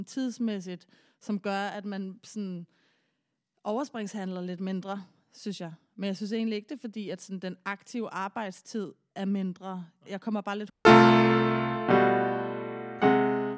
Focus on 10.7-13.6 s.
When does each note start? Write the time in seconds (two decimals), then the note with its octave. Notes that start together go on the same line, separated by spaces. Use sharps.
10.85 C2 A3 F4 A4 A#5 F6
11.88 B2 G3 F#4
13.02 C3 G#3 F#5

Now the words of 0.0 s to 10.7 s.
tidsmæssigt, som gør, at man sådan overspringshandler lidt mindre, synes jeg. Men jeg synes egentlig ikke det, er fordi at sådan den aktive arbejdstid er mindre. Jeg kommer bare lidt